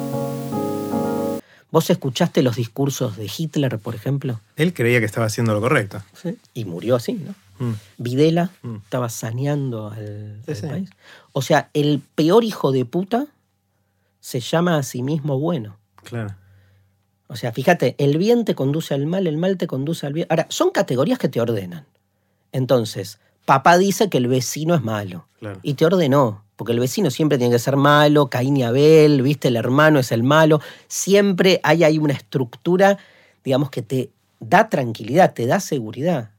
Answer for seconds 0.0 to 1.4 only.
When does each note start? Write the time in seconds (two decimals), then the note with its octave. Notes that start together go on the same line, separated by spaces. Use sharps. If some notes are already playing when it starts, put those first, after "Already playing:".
Already playing: C#3 A#3 C#4
0.12 C#3 A#3 C#4
0.52 G#2 D#3 A#3 C#4 G#4
0.91 G#2 D#3 A#3 C#4 G#4
1.05 A#4
1.17 C#5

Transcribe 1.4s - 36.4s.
¿Vos escuchaste los discursos de Hitler, por ejemplo? Él creía que estaba haciendo lo correcto. Sí. Y murió así, ¿no? Mm. Videla Mm. estaba saneando al, Sí, al sí. país. O sea, el peor hijo de puta se llama a sí mismo bueno. Claro. O sea, fíjate, el bien te conduce al mal, el mal te conduce al bien. Ahora, son categorías que te ordenan. Entonces, papá dice que el vecino es malo. Claro. Y te ordenó, porque el vecino siempre tiene que ser malo, Caín y Abel, viste, el hermano es el malo. Siempre hay ahí una estructura, digamos, que te da tranquilidad, te da seguridad.